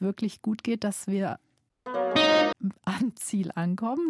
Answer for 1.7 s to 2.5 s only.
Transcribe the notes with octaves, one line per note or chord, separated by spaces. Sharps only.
B3
F#3 A#3
G#3 D#4
F3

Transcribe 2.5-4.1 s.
am Ziel ankommen,